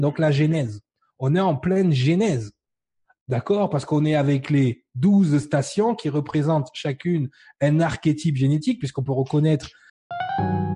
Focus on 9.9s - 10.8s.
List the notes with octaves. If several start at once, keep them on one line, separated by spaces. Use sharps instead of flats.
F5
F#5
G5
G2 D#3 F#3 G#5